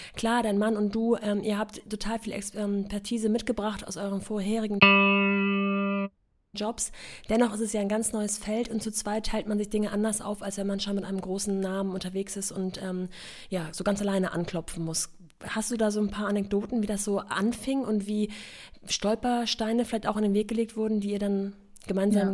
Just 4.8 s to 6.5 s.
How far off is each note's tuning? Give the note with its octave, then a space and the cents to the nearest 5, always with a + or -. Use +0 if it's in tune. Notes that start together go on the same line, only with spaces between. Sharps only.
G3 +20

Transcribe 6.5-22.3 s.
Jobs. Dennoch ist es ja ein ganz neues Feld und zu zweit teilt man sich Dinge anders auf, als wenn man schon mit einem großen Namen unterwegs ist und ähm, ja, so ganz alleine anklopfen muss. Hast du da so ein paar Anekdoten, wie das so anfing und wie Stolpersteine vielleicht auch in den Weg gelegt wurden, die ihr dann gemeinsam ja.